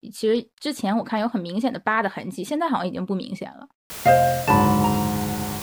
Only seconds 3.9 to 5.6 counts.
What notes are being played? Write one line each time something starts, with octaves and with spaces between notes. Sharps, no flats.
F1 C5 D#5 F5
F#1 D2 G#2 A5 B5
A#5